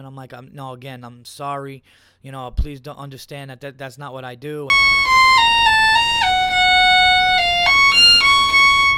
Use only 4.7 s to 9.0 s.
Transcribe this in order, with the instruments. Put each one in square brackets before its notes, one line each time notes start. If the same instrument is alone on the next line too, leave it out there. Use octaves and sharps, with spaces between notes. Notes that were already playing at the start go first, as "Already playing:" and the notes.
Already playing: [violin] C#6
C6
A#5
A5
A#5
F#5
F#5
F5
C#6
F6
C#6
C#6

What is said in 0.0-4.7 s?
And I'm like, I'm no, again, I'm sorry. You know, please don't understand that, that that's not what I do.